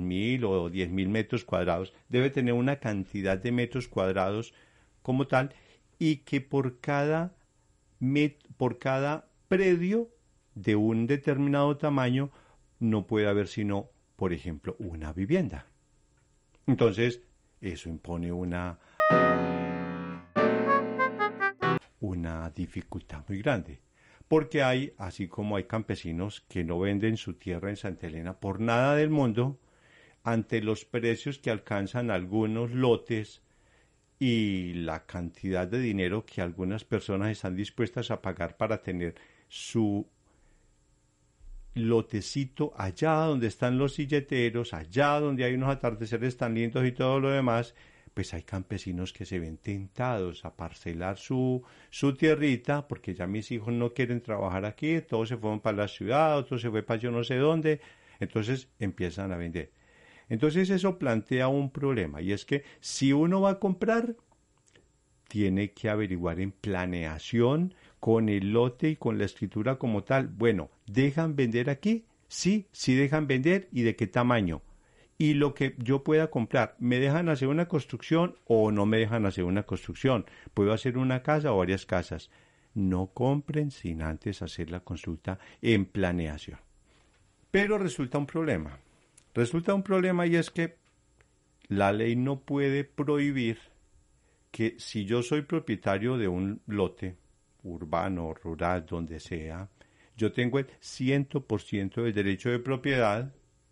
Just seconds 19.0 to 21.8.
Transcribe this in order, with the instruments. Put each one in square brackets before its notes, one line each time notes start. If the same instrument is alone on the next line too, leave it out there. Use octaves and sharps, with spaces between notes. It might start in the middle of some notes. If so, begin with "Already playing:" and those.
Already playing: [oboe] D#5
[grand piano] F2 C#3 F#3 B3
[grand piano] A#2 F#3 A3 C4 D#4 [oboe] D5
[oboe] C#5
C5
G#4
G4
[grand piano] C3 E3 [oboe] F#4